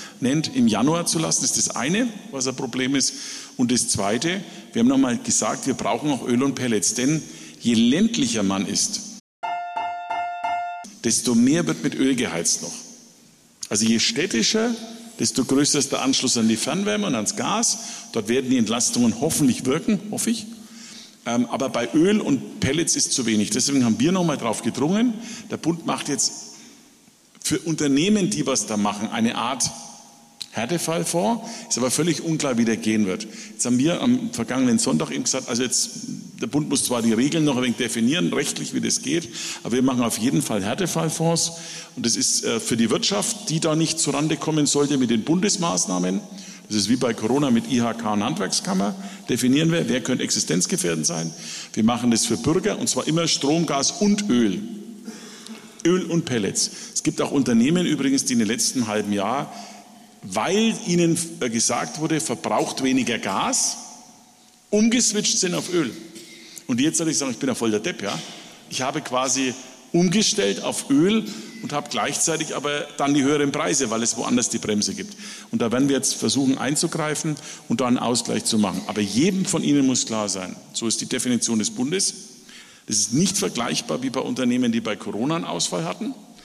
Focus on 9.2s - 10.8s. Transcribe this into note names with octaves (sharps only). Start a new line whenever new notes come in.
F5 A5
F5 A5
F5 A5
F5 A5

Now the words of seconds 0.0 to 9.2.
nennt, im Januar zu lassen, ist das eine, was ein Problem ist. Und das zweite, wir haben nochmal gesagt, wir brauchen auch Öl und Pellets, denn je ländlicher man ist,